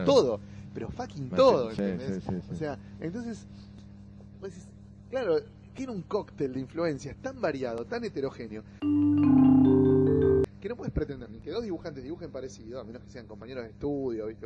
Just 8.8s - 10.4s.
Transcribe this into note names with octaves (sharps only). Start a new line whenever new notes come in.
G2 D4
G2
D4
D3 D4
D3 C4
C4
G2 D4
G2
G4
D3
G4
D3
E2 A4
G4